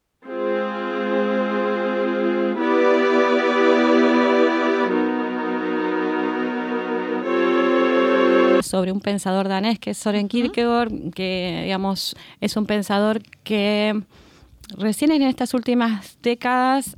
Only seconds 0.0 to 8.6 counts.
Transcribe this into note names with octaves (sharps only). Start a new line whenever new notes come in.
G#3 C4 F4 G#4
B3 E4 G4 B4 D5
F#3 B3 D#4 F#4 A#4
G3 C4 F4 A4 C#5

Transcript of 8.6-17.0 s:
sobre un pensador danés que es Soren Kierkegaard, que digamos es un pensador que Recién en estas últimas décadas